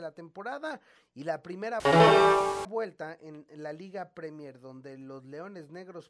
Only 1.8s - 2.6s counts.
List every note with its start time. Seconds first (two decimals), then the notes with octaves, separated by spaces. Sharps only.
1.85 C#3
1.93 E3
2.00 A3
2.08 G3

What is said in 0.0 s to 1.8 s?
la temporada y la primera